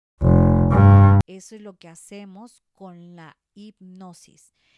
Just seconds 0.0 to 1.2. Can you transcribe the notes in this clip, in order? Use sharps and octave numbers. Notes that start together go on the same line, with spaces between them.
F1
G2